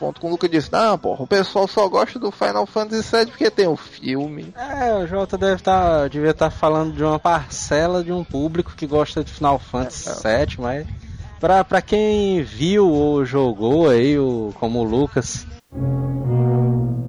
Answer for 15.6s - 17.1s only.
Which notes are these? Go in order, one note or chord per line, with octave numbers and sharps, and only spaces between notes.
F1 C#4
B2 A#3
A1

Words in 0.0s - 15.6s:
ponto com o Luca disse: Não, porra, o pessoal só gosta do Final Fantasy VII porque tem o filme. É, o Jota deve tá, devia estar falando de uma parcela de um público que gosta de Final Fantasy VII, mas pra, pra quem viu ou jogou aí, o, como o Lucas,